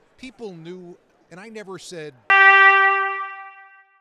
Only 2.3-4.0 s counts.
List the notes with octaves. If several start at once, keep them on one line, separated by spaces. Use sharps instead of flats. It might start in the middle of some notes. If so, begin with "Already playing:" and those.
Already playing: G4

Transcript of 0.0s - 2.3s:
people knew, and I never said